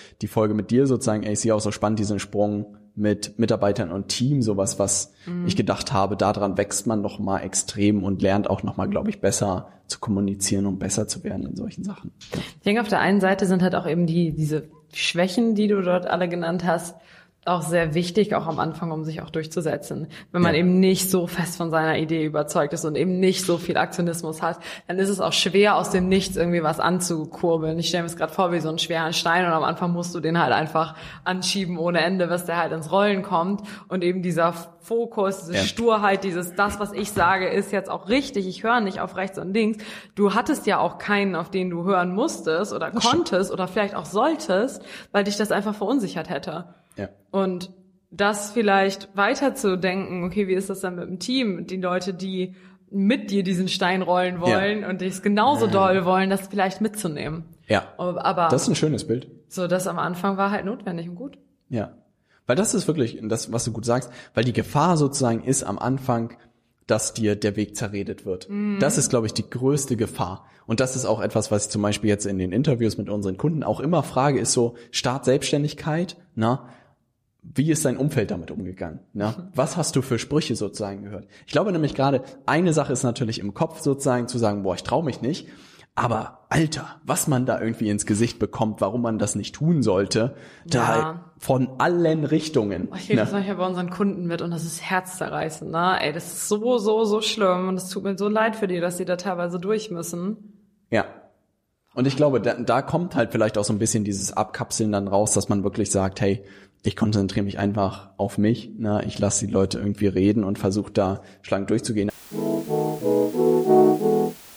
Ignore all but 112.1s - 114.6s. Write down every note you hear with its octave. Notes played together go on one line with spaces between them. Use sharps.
D#3 G#3 B3 E4 A4
D#3 A3 D#4 F#4 A4
B2 A3 D#4 G#4 B4
E3 B3 F#4 A4
D#3 A3 D#4 F#4
E3 G#3 B3 F#4 A4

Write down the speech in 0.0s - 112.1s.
die Folge mit dir sozusagen, AC auch so spannend, diesen Sprung mit Mitarbeitern und Team, sowas, was mhm. ich gedacht habe, daran wächst man noch mal extrem und lernt auch noch mal, glaube ich, besser zu kommunizieren und besser zu werden in solchen Sachen. Ich denke, auf der einen Seite sind halt auch eben die, diese Schwächen, die du dort alle genannt hast, auch sehr wichtig, auch am Anfang, um sich auch durchzusetzen. Wenn man ja. eben nicht so fest von seiner Idee überzeugt ist und eben nicht so viel Aktionismus hat, dann ist es auch schwer, aus dem Nichts irgendwie was anzukurbeln. Ich stelle mir es gerade vor wie so einen schweren Stein und am Anfang musst du den halt einfach anschieben ohne Ende, bis der halt ins Rollen kommt. Und eben dieser Fokus, diese ja. Sturheit, dieses, das, was ich sage, ist jetzt auch richtig. Ich höre nicht auf rechts und links. Du hattest ja auch keinen, auf den du hören musstest oder konntest oder vielleicht auch solltest, weil dich das einfach verunsichert hätte. Ja. Und das vielleicht weiterzudenken, okay, wie ist das dann mit dem Team? Die Leute, die mit dir diesen Stein rollen wollen ja. und dich genauso doll wollen, das vielleicht mitzunehmen. Ja. Aber das ist ein schönes Bild. So, das am Anfang war halt notwendig und gut. Ja. Weil das ist wirklich das, was du gut sagst, weil die Gefahr sozusagen ist am Anfang, dass dir der Weg zerredet wird. Mhm. Das ist, glaube ich, die größte Gefahr. Und das ist auch etwas, was ich zum Beispiel jetzt in den Interviews mit unseren Kunden auch immer frage, ist so Start Selbstständigkeit, na, wie ist dein Umfeld damit umgegangen? Ne? Was hast du für Sprüche sozusagen gehört? Ich glaube nämlich gerade, eine Sache ist natürlich im Kopf sozusagen zu sagen, boah, ich traue mich nicht. Aber Alter, was man da irgendwie ins Gesicht bekommt, warum man das nicht tun sollte, ja. da von allen Richtungen. Ich kriege ne? das manchmal bei unseren Kunden mit und das ist herzzerreißend, ne? Ey, das ist so, so, so schlimm und es tut mir so leid für die, dass die da teilweise durch müssen. Ja. Und ich glaube, da, da kommt halt vielleicht auch so ein bisschen dieses Abkapseln dann raus, dass man wirklich sagt, hey, ich konzentriere mich einfach auf mich. Na, ich lasse die Leute irgendwie reden und versuche da schlank durchzugehen.